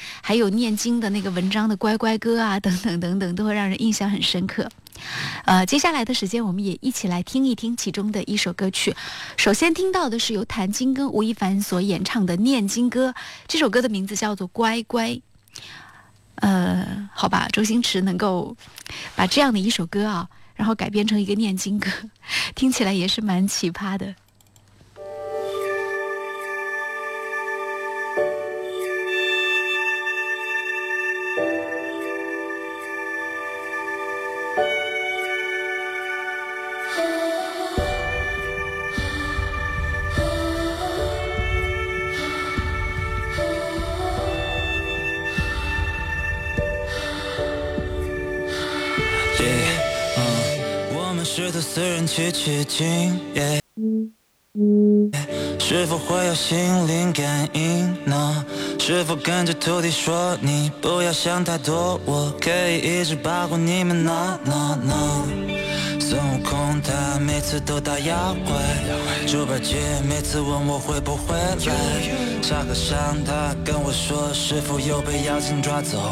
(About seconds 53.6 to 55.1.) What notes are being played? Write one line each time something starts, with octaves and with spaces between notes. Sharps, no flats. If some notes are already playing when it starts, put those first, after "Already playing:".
A3
G#3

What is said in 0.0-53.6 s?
还有念经的那个文章的乖乖歌啊，等等等等，都会让人印象很深刻。呃，接下来的时间，我们也一起来听一听其中的一首歌曲。首先听到的是由谭晶跟吴亦凡所演唱的念经歌，这首歌的名字叫做《乖乖》。呃，好吧，周星驰能够把这样的一首歌啊，然后改编成一个念经歌，听起来也是蛮奇葩的。去取经，